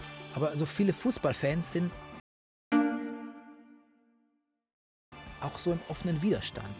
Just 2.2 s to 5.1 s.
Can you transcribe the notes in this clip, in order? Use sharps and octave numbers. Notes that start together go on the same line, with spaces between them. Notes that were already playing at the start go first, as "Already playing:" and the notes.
A#3 D4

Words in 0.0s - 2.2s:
aber so viele Fußballfans sind